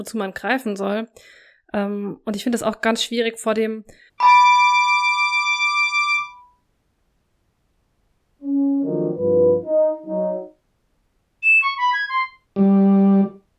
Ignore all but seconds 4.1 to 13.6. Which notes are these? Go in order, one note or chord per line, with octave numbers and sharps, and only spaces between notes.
A5 B5 D6
C#4
D#3 F3 F#3 A3 C4 D4
C2 G2 F3 B4
D#4
F#3 D#4
E7
C#6
B5
G#6
C6
G3